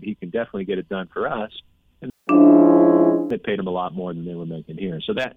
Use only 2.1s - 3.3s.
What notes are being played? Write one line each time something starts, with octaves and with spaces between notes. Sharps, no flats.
F3 G#3 C#4 D4 E4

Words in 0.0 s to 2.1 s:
He can definitely get it done for us." And